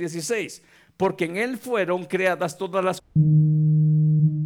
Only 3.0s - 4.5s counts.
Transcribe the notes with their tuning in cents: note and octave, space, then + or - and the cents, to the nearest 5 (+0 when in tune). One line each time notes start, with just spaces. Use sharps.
D#3 -20